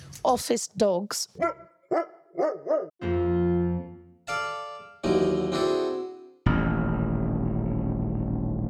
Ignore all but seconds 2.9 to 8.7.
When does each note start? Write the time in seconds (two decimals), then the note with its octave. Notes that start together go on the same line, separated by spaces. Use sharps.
3.01 F2 A#3 C4 F4
4.27 A4 D5 F5 A5
5.04 D#2 D3 E3 F#3 D#4
5.52 C4 D4 E4 F#4 G#4 A4
6.46 D#1 A1